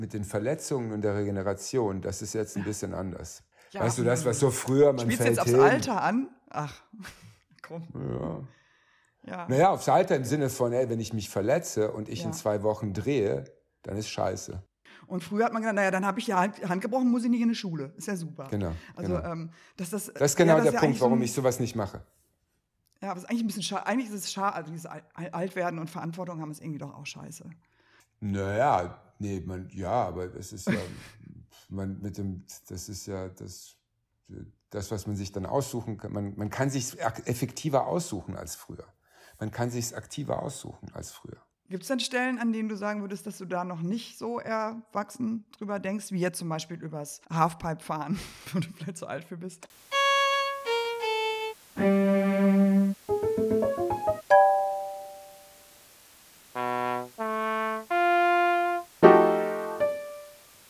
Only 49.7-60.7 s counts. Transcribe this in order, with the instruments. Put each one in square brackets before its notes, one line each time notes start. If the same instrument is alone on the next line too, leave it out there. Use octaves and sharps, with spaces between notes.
[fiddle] C#5
A#4
A4
[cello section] G3
[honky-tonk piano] G#4
A4
A3
A3
C#5
F4
G#5
D#5
[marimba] D5 G5 B5 G#6
[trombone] B2
A3
F4
[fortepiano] F3 A3 D#4 F#4 G4 A4
D5